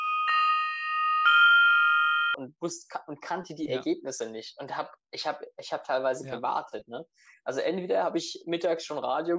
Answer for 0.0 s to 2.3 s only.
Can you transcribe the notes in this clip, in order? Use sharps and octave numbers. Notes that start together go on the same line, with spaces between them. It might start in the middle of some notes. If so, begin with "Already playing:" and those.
Already playing: D#6 D#7 G7
D#6 A#6 F7
F6 D#7 G7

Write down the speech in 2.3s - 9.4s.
und wusste und kannte die ja. Ergebnisse nicht und habe, ich habe, ich habe teilweise ja. gewartet, ne? Also entweder habe ich mittags schon Radio